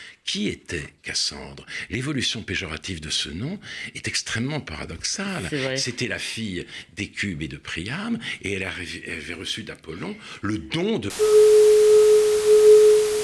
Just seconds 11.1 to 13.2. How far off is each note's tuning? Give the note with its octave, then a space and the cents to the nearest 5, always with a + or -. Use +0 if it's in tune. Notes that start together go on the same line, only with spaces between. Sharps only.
G#4 +40